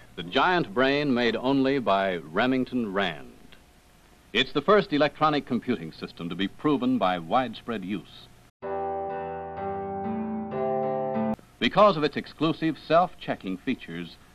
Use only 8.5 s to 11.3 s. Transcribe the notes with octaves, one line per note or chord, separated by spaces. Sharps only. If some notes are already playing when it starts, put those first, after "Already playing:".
E2 E3 G4 D5 G5
E2 E3
G2 G3 G4 D5 G5
A2 A3
D3 D4 G4 C5 E5 G5
D3 D4
A2 A3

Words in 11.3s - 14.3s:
Because of its exclusive self-checking features,